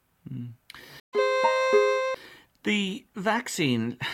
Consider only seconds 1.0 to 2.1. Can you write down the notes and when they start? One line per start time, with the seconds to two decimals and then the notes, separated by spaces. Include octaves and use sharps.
1.14 G#4 C5
1.43 D#5 A#5
1.73 G#4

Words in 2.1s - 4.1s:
The vaccine,